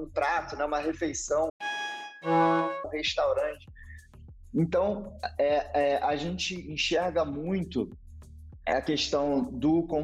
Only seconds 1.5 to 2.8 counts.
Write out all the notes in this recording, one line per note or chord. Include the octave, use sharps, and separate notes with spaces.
G#5
E3 C#5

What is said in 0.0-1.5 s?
um prato, né, uma refeição,